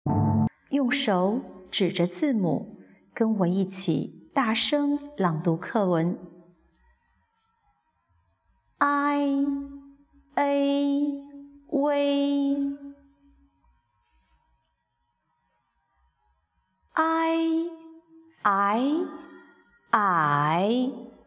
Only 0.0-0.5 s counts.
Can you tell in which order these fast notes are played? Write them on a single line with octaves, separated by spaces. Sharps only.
D3 A3 G#2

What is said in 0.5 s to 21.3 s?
用手指着字母，跟我一起大声朗读课文。i a v i i i